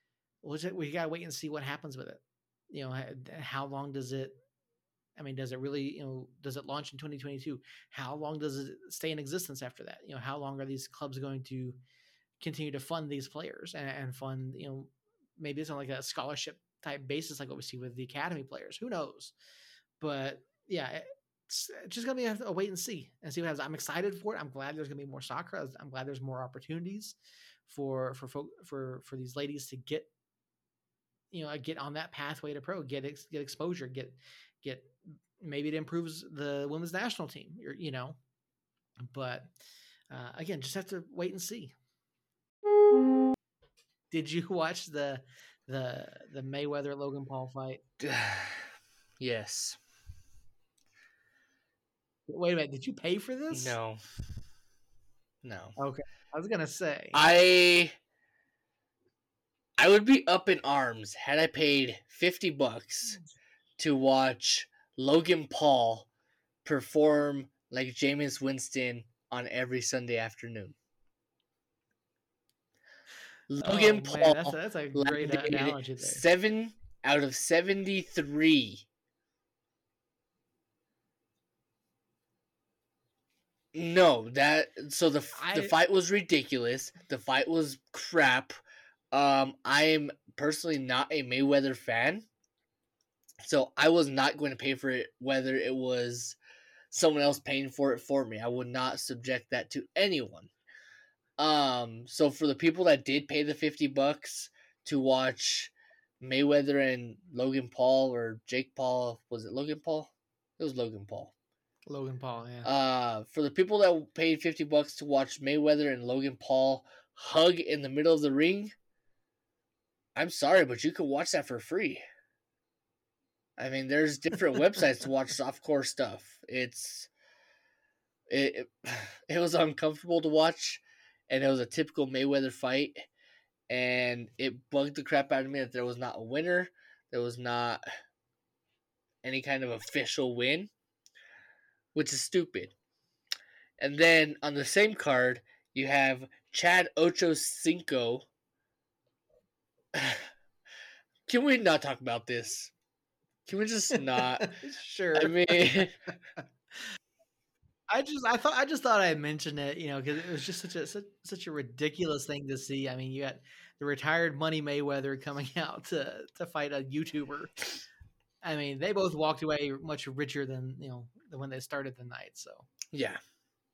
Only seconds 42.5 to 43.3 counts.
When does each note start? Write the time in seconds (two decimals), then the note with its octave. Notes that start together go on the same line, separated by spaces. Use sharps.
42.65 G#4
42.92 C4